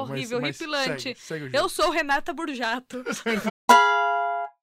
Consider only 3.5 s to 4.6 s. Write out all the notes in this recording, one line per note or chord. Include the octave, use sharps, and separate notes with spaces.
G#4 F5 B5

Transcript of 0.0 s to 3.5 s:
Horrível, mas- mas horripilante. segue, segue o Eu sou Renata Burjato.